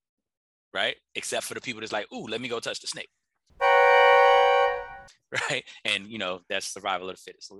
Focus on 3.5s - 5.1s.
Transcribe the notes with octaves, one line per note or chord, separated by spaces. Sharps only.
B4 C#5 F#5 G5 A#5